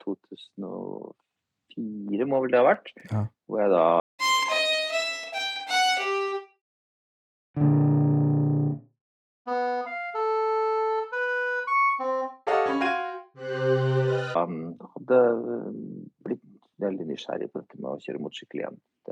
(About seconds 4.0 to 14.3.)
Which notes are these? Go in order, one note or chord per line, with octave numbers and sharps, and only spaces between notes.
C6
D#5
E5
G5
F#5
G4
A#2 D3
B3
F5
A4
B4
C#6
C4
G4 A4 C#5 D#5 F5 F#5
C#4 C#5 B5
F#4 F5 G5 C6 G#6 D#7
C3 G4 C5 F#6
B4 D#5 G5 F6 F#6 A6